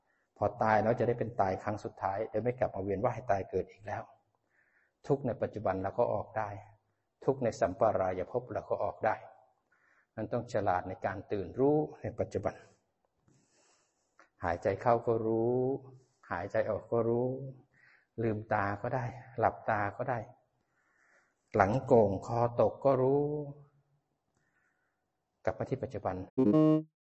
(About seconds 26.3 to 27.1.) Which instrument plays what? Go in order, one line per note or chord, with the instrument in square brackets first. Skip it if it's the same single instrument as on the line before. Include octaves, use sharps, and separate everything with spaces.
[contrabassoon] C3
G#2
D#3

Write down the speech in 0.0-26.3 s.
พอตายแล้วจะได้เป็นตายครั้งสุดท้ายจะไม่กลับมาเวียนว่ายตายเกิดอีกแล้วทุกในปัจจุบันเราก็ออกได้ทุกในสัมปรายภพเราก็ออกได้มันต้องฉลาดในการตื่นรู้ในปัจจุบันหายใจเข้าก็รู้หายใจออกก็รู้ลืมตาก็ได้หลับตาก็ได้หลังโก่งคอตกก็รู้กลับมาที่ปัจจุบัน